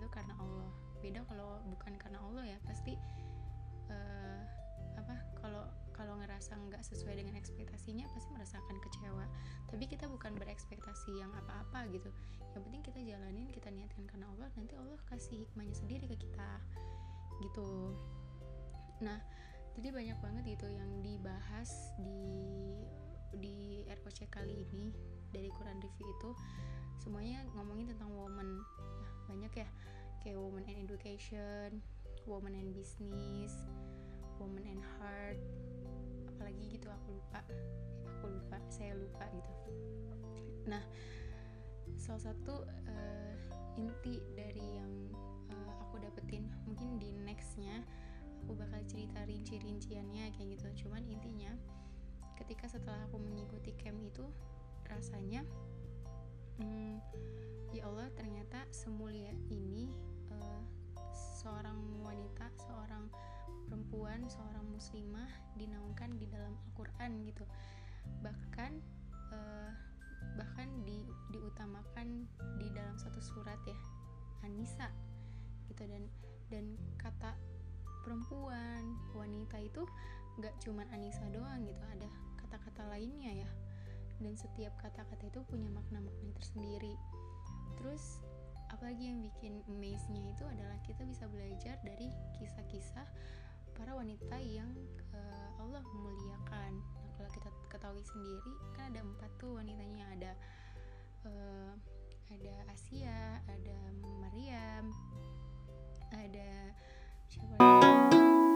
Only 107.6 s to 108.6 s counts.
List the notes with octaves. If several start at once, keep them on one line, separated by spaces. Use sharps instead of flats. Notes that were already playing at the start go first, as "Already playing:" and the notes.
Already playing: B2 F#3 B3
C#4
E4